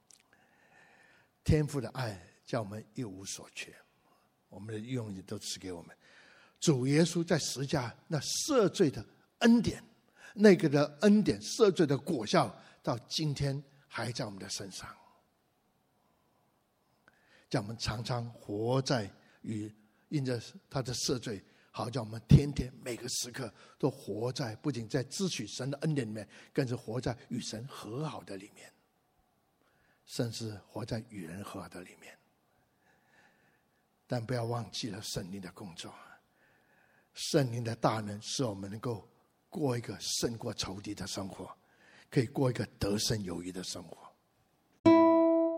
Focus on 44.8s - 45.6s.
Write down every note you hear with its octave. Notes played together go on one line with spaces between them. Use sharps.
E4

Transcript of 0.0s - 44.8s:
天父的爱叫我们一无所缺，我们的用意都赐给我们。主耶稣在十架那赦罪的恩典。那个的恩典赦罪的果效，到今天还在我们的身上，叫我们常常活在与因着他的赦罪，好叫我们天天每个时刻都活在不仅在支取神的恩典里面，更是活在与神和好的里面，甚至活在与人和好的里面。但不要忘记了圣灵的工作。圣灵的大能使我们能够过一个胜过仇敌的生活，可以过一个得胜有余的生活。